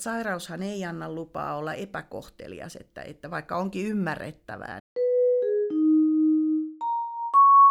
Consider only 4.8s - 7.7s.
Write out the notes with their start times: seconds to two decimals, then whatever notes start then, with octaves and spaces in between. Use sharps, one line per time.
4.96 B4
5.42 G#4
5.70 D#4
6.81 A#5
7.34 C#6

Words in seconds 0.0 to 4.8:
sairaushan ei anna lupaa olla epäkohtelias, että, että vaikka onkin ymmärrettävää,